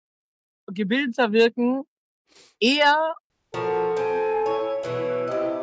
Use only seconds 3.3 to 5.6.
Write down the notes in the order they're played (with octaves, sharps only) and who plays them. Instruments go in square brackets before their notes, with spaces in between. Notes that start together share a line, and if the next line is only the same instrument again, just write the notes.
[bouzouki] F3 F#4 A#4 [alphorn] A4
[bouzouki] C4 [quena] G#5
[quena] E4 [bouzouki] C#5
[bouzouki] B2 E3 F#3 [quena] E4
[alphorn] C3 [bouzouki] G4 D#5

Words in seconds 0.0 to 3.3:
gebildeter wirken, eher